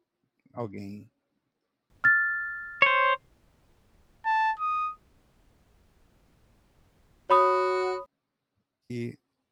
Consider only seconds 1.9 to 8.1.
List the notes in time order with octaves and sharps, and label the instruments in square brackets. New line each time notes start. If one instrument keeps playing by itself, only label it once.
[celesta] F6 A6
[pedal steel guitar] C5 C#5
[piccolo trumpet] A5
D#6
[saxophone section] F#4 [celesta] C#5 B5 D#6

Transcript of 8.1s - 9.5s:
que